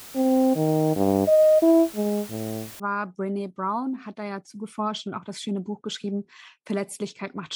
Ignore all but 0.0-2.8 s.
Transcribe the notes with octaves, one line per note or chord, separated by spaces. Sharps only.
C4
D#3
G2
D#5
E4
G#3
A2